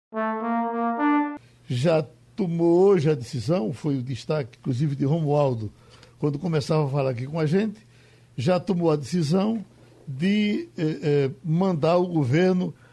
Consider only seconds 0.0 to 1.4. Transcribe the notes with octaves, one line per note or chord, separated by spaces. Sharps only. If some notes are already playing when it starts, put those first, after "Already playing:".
A3
A#3
A#3
D4